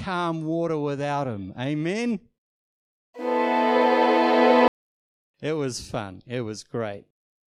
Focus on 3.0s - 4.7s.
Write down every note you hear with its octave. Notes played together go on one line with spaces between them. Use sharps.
B3 E4 A4 C5 D#5